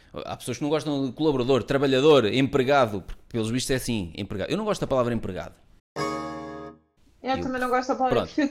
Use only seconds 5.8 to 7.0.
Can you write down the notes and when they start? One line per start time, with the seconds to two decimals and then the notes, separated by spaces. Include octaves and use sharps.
5.96 D#2 C#3 G#4 G#5 C#6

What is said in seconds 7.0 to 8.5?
Eu, eu também não gosto da palavra Pronto.